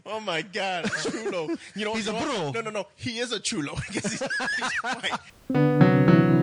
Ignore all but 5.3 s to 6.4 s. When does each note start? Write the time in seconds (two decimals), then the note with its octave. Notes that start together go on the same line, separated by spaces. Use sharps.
5.50 C4
5.54 D3 B3 D4
5.80 C3 F#3 C4
6.07 E3 F#3 E4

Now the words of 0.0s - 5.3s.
oh my God, chulo. You know, He's you a know bro. No, no, no. He is a chulo. He's, he's white.